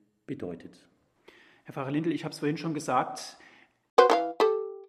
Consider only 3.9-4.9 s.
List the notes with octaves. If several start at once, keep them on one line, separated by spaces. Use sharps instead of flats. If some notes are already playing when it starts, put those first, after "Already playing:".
F#4 B4 C5
E3 A4 F5
G4 A4